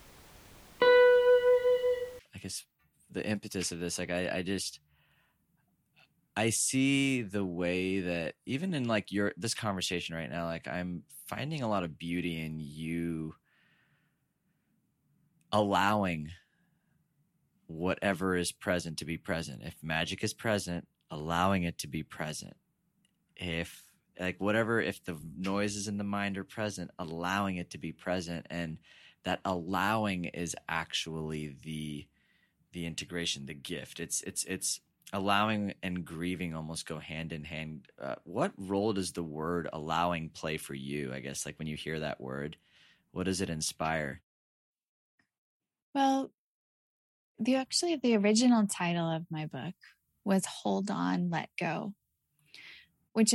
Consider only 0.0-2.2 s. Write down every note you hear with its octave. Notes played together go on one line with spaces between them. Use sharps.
B4